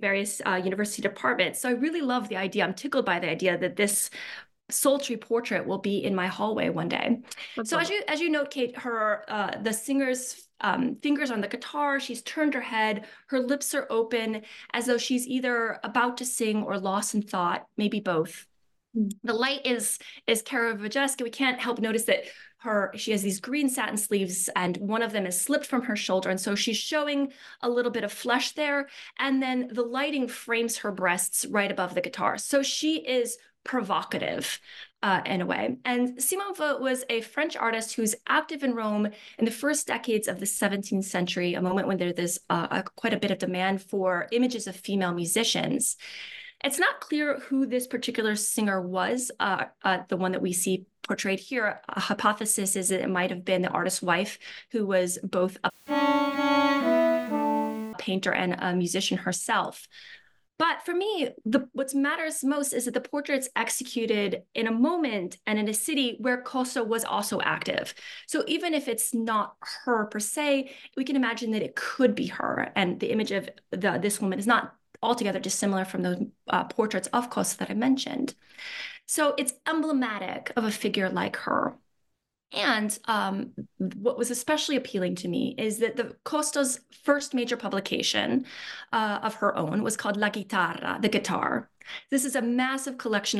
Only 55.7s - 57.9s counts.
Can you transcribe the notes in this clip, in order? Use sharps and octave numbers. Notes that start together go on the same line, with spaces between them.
C#4 D4
C#4 D4
B3 E4
A3 D4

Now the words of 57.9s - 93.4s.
painter and a musician herself. But for me, the what matters most is that the portrait's executed in a moment and in a city where Costa was also active. So even if it's not her per se, we can imagine that it could be her. And the image of the, this woman is not altogether dissimilar from those uh, portraits of Costa that I mentioned. So it's emblematic of a figure like her. And um, what was especially appealing to me is that the Costa's first major publication uh, of her own was called La Chitarra, the guitar. This is a massive collection